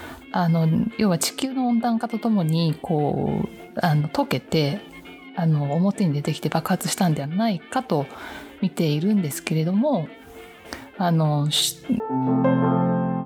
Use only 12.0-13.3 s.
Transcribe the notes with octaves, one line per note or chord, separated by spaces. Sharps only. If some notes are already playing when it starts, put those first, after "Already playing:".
Already playing: A4
C3
F3 A3 C4
C3 C5
F3 A3 C4